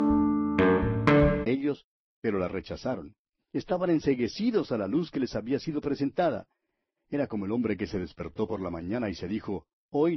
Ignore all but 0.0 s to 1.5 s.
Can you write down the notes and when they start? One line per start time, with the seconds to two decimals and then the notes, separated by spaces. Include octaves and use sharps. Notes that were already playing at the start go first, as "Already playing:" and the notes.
Already playing: A3 D4
0.10 E2
0.58 F#2
0.82 A2
1.07 D3
1.22 F#3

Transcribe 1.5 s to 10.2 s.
ellos, pero la rechazaron. Estaban enseguecidos a la luz que les había sido presentada. Era como el hombre que se despertó por la mañana y se dijo, Hoy